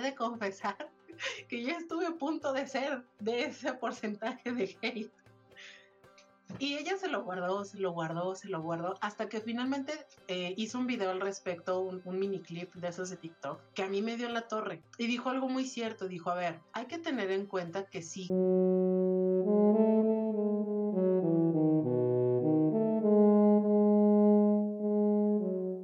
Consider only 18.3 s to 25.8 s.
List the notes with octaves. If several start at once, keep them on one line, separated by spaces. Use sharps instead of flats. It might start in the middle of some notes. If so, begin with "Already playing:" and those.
Already playing: F#3
G#3
A3
A3
G#3
G#3
F#3
E3
D#3
B2
D#3
A3
G#3
G#3
G#3
F#3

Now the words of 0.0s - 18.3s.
he de confesar que ya estuve a punto de ser de ese porcentaje de hate. Y ella se lo guardó, se lo guardó, se lo guardó, hasta que finalmente eh, hizo un video al respecto, un, un, mini clip de esos de TikTok, que a mí me dio la torre. Y dijo algo muy cierto, dijo, a ver, hay que tener en cuenta que sí,